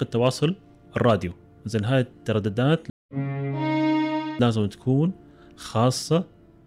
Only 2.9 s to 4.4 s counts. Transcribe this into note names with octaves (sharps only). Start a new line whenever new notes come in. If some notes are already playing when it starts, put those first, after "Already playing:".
C#3
D#4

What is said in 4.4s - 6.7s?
لازم تكون خاصة